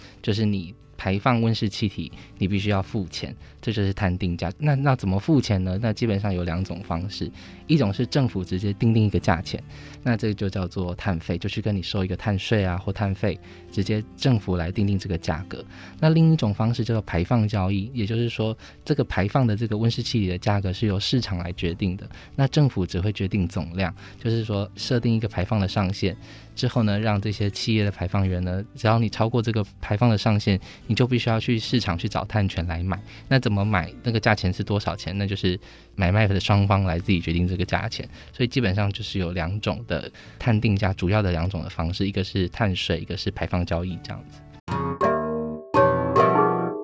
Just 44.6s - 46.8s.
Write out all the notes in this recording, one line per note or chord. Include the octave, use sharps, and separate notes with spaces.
F2 C#3
D#2 A#3 G4 D5 E5
F2 B2 E3 D#4 G4 C#5
B2 F3 G4 A#4 E5
D#4 G#4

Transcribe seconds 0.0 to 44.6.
就是你。排放温室气体，你必须要付钱，这就是碳定价。那那怎么付钱呢？那基本上有两种方式，一种是政府直接定定一个价钱，那这个就叫做碳费，就去跟你收一个碳税啊或碳费，直接政府来定定这个价格。那另一种方式叫做排放交易，也就是说这个排放的这个温室气体的价格是由市场来决定的，那政府只会决定总量，就是说设定一个排放的上限。之后呢，让这些企业的排放源呢，只要你超过这个排放的上限，你就必须要去市场去找碳权来买。那怎么买？那个价钱是多少钱？那就是买卖的双方来自己决定这个价钱。所以基本上就是有两种的碳定价，主要的两种的方式，一个是碳税，一个是排放交易这样子。